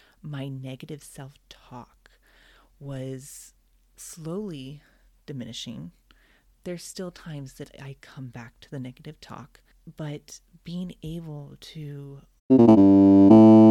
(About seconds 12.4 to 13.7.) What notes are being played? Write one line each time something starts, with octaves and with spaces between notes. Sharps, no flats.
C3
A#2
A2
G2
A2